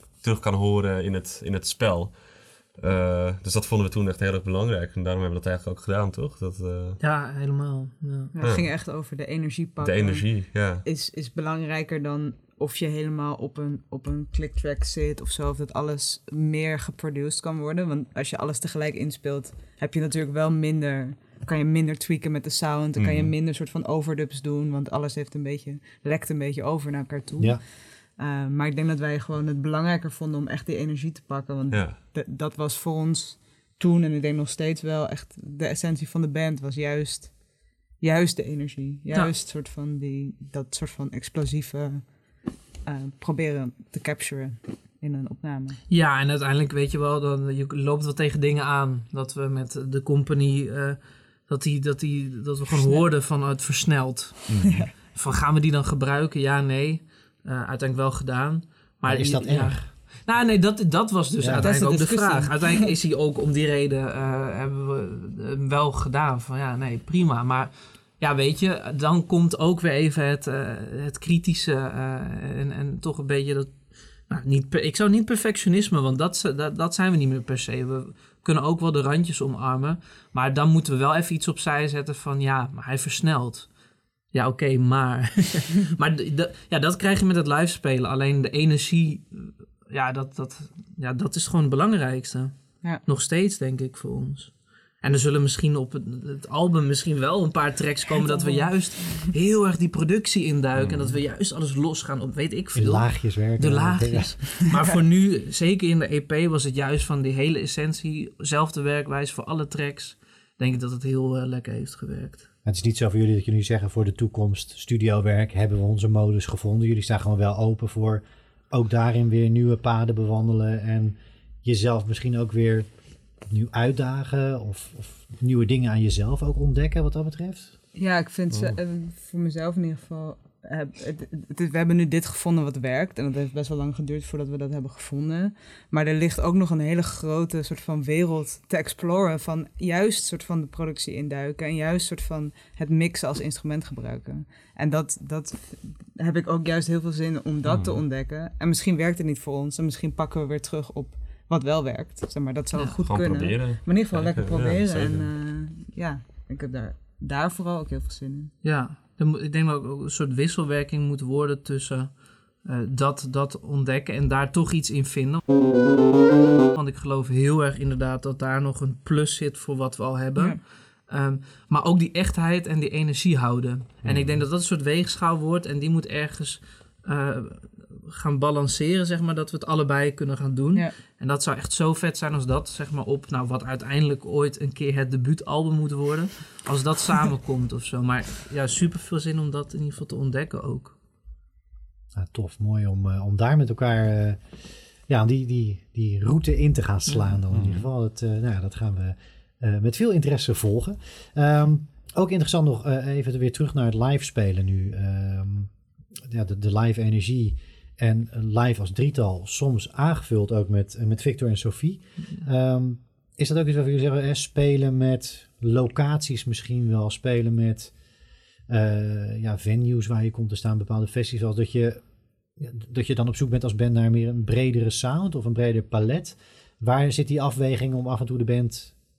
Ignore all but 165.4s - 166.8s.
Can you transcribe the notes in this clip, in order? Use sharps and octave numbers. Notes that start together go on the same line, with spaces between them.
C#3 C5
C3
B2 B4
C#3
C3 A4
C#3 A#4
D3 C5
A#4
D3 B4
C3